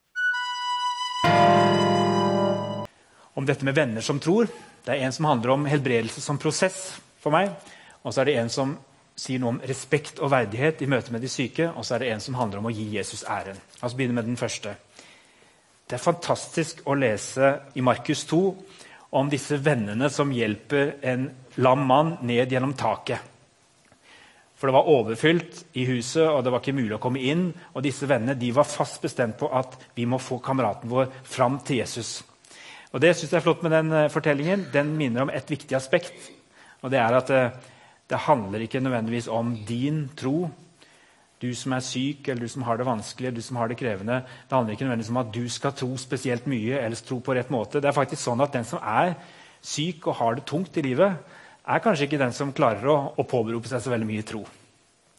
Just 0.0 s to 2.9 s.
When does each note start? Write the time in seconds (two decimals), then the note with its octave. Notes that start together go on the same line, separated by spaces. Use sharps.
0.16 F#6
0.33 B5
1.24 A2 D#3 F3 G3 G#3 F4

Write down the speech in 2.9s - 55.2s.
om dette med venner som tror. Det er en som handler om helbredelse som prosess for meg. Og så er det en som sier noe om respekt og verdighet i møte med de syke. Og så er det en som handler om å gi Jesus æren. La oss begynne med den første. Det er fantastisk å lese i Markus 2 om disse vennene som hjelper en lam mann ned gjennom taket. For det var overfylt i huset, og det var ikke mulig å komme inn. Og disse vennene de var fast bestemt på at vi må få kameraten vår fram til Jesus. Og Det synes jeg er flott med den uh, fortellingen. Den minner om et viktig aspekt. Og Det er at uh, det handler ikke nødvendigvis om din tro. Du som er syk, eller du som har det vanskelig, du som har det krevende. Det handler ikke nødvendigvis om at du skal tro spesielt mye eller tro på rett måte. Det er faktisk sånn at Den som er syk og har det tungt i livet, er kanskje ikke den som klarer å, å påberope seg så veldig mye tro.